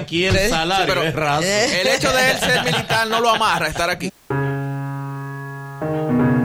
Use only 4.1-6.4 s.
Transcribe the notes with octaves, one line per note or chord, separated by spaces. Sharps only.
C#3
D#3
B2
C#3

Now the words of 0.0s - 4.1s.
Aquí el salario Sí, pero- es raso. El hecho de él ser militar no lo amarra estar aquí.